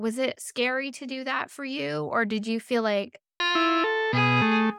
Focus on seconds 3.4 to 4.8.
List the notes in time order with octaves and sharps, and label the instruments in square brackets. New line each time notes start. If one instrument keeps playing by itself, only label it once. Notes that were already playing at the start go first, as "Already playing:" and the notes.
Already playing: [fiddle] F4
[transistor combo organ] E4
A4
[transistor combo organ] B2 [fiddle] G#4
[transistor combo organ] A3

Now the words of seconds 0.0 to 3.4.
Was it scary to do that for you? Or did you feel like